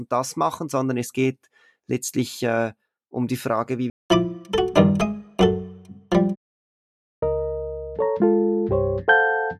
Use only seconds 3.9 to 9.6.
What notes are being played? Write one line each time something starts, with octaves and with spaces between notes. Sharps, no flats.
F3 E4 B5 D6
F#4 A4
E2 G2 D#3 D4
G#3 E5 D#6
F#2 F#4 A4
F3 G3
C#2 A#4 D#5
A4 C#5 A#5
G#3 F4 A4
C2 G2 G4 C5 C#5
A4 C5 F5 F#5 A5 G6